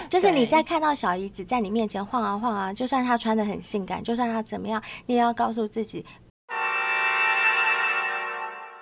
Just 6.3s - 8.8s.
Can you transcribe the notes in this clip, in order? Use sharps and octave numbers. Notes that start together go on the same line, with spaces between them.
G3 A3 C4 F#4 A#4 A5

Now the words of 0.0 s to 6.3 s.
就是你在看到小姨子在你面前晃啊晃啊，就算她穿的很性感，就算她怎么样，你也要告诉自己。